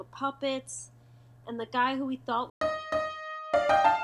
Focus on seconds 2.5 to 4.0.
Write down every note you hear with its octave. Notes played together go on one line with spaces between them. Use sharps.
D#5
D#5
D5 F5
D#5 G5
F5 A5